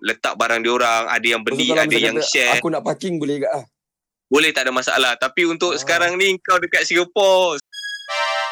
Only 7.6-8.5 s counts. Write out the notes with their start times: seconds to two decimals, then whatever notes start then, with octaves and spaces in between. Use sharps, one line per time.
7.72 G#6
8.08 D5 E5 G5 A#5 C6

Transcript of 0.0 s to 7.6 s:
letak barang dia orang ada yang beli kalau ada yang kata, share Aku nak parking boleh ke ah? boleh tak ada masalah tapi untuk Ah. sekarang ni kau dekat Singapore